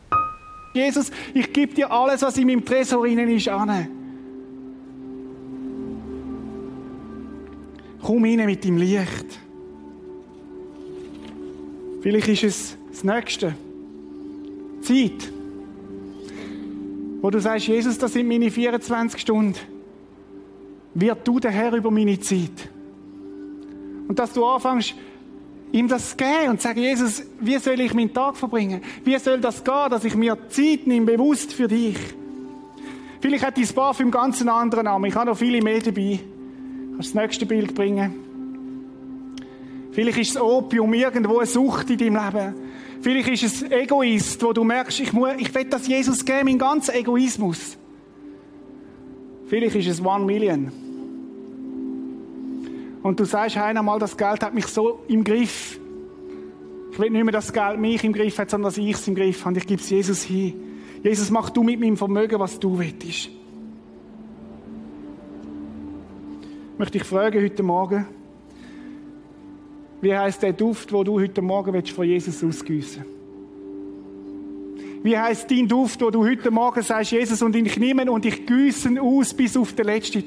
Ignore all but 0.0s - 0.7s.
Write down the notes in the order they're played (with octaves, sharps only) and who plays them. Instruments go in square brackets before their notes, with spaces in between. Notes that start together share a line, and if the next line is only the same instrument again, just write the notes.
[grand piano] D#6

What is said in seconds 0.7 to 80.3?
Jesus, ich gebe dir alles, was in meinem Tresor innen ist, an. Komm rein mit deinem Licht. Vielleicht ist es das Nächste. Zeit. Wo du sagst, Jesus, das sind meine 24 Stunden. Wird du der Herr über meine Zeit. Und dass du anfängst, ihm das zu geben und sagen, Jesus, wie soll ich meinen Tag verbringen? Wie soll das gehen, dass ich mir Zeit nehme, bewusst für dich? Vielleicht hat dein Parfüm ganz einen anderen Namen. Ich habe noch viele mehr dabei. Kannst du das nächste Bild bringen? Vielleicht ist das Opium irgendwo eine Sucht in deinem Leben. Vielleicht ist es Egoist, wo du merkst, ich, muss, ich will das Jesus geben, mein ganzer Egoismus. Vielleicht ist es One Million. Und du sagst einmal, das Geld hat mich so im Griff. Ich will nicht mehr, dass das Geld mich im Griff hat, sondern dass ich es im Griff habe. Ich gebe es Jesus hin. Jesus, mach du mit meinem Vermögen, was du willst. Ich möchte dich fragen heute Morgen, wie heißt der Duft, wo du heute Morgen willst, von Jesus ausgießen? Wie heißt dein Duft, wo du heute Morgen sagst, Jesus, und ich nehme und ich gieße aus bis auf den letzten